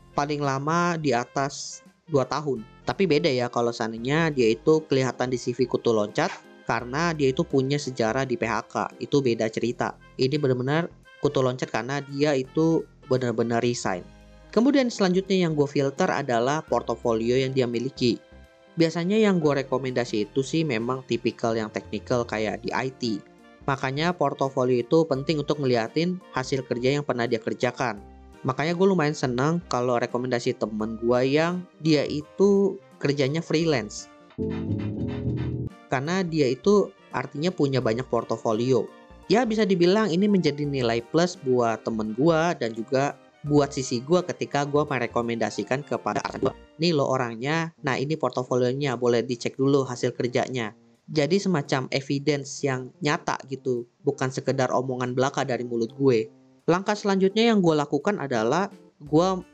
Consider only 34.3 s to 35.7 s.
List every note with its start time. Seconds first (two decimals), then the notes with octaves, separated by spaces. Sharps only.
34.38 F2 C3 E3 A3
34.67 A1 G#2 F3 G#3 C#4
34.96 E2 B2 G#3 C#4
35.25 E1 D#2 C#3 F3